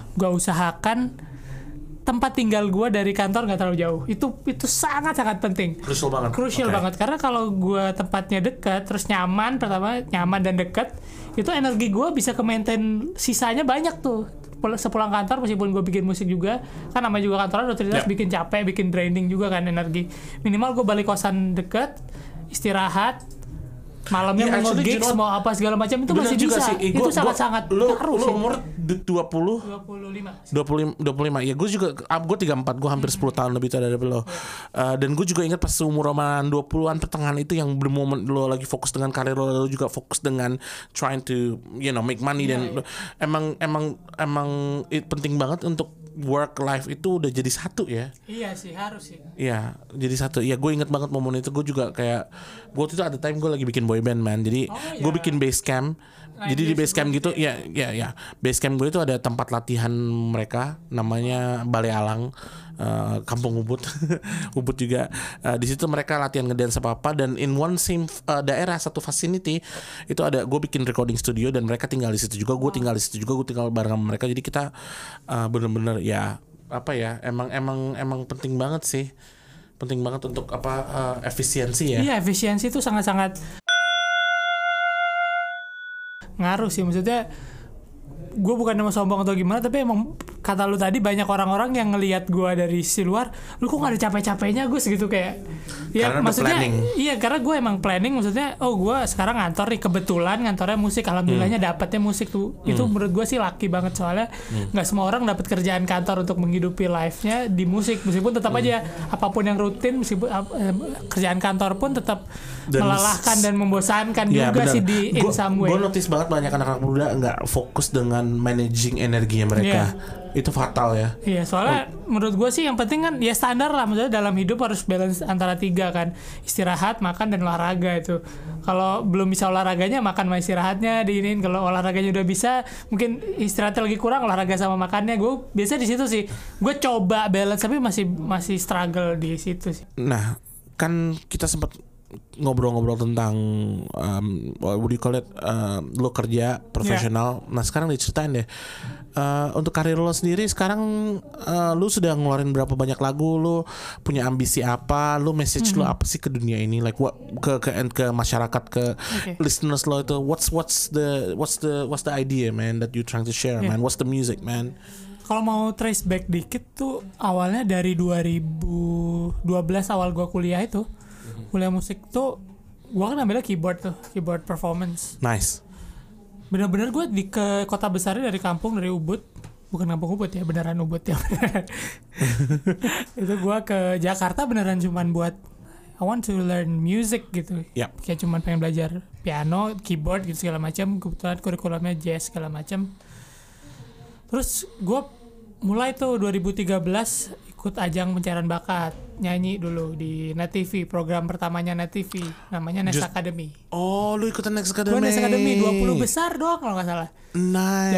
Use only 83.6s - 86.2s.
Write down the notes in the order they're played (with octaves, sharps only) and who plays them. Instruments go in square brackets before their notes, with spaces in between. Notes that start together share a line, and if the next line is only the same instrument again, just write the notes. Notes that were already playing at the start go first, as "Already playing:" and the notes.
[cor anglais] F5 [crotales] F#6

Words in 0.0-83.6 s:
gue usahakan tempat tinggal gue dari kantor nggak terlalu jauh itu itu sangat sangat penting Crucial banget. krusial Oke. banget karena kalau gue tempatnya dekat terus nyaman pertama nyaman dan dekat itu energi gue bisa ke maintain sisanya banyak tuh Pul- sepulang kantor meskipun gue bikin musik juga kan namanya juga kantoran rutinitas Ya. bikin capek bikin draining juga kan energi minimal gue balik kosan deket istirahat malamnya Iya, mau gigs you know, mau apa segala macam itu masih juga bisa. sih. Eh, itu gua- sangat gua- sangat lu, ngaruh lu sih. umur du- 20 25 25 25 ya gue juga gue 34 gue hampir 10 tahun lebih tua dari lo. Uh, dan gue juga ingat pas umur roman 20-an pertengahan itu yang bermomen lo lagi fokus dengan karir lo lo juga fokus dengan trying to you know make money dan lo- emang emang emang it, penting banget untuk work life itu udah jadi satu ya iya sih harus sih Iya, jadi satu. Iya, gue inget banget momen itu. Gue juga kayak, gue waktu itu ada time gue lagi bikin boy band man. Jadi Oh, iya. gue bikin base camp. Nah, jadi di base camp gitu, ya, ya, ya. Base camp gue itu ada tempat latihan mereka, namanya Balai Alang, eh, Kampung Ubud, Ubud juga. Eh, di situ mereka latihan ngedance apa apa. Dan in one same eh, daerah satu vicinity itu ada gue bikin recording studio dan mereka tinggal di situ juga. Gue tinggal di situ juga. Gue tinggal bareng sama mereka. Jadi kita eh, bener-bener ya apa ya emang emang emang penting banget sih penting banget untuk apa eh, efisiensi ya. Iya efisiensi itu sangat-sangat